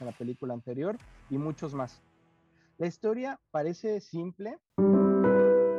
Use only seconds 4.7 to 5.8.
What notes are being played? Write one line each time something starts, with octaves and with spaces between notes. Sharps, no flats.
G3
C4 E4
E4 G4 B4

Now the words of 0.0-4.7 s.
en la película anterior, y muchos más. La historia parece simple,